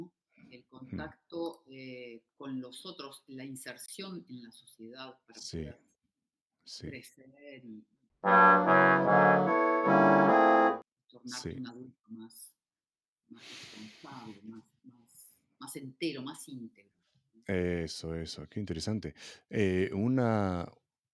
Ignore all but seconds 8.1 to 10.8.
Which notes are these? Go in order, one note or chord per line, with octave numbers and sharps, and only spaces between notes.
G2 F#3 A#3 D4
F#2 C#3 F#3 B3 E4
G#2 D3 F#3 A#3
B3 E4 A4 C#5
A#2 D3 G3 A#3 C#4 E4
A3 C4 E4 G#4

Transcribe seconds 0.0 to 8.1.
el contacto eh, con los otros, la inserción en la sociedad para poder crecer y